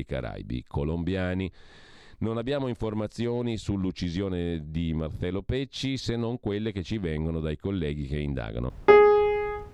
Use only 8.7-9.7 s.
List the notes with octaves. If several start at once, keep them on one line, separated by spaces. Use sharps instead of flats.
G#4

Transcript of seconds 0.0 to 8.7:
Caraibi colombiani. Non abbiamo informazioni sull'uccisione di Marcello Pecci se non quelle che ci vengono dai colleghi che indagano,